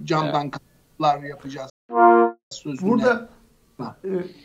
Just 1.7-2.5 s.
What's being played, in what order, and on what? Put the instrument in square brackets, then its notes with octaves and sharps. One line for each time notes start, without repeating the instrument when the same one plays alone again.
[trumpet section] A#3 F4